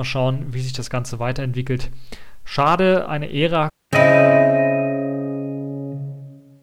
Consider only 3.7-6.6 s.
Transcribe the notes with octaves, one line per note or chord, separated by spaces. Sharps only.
C#3 C4 E4 D#5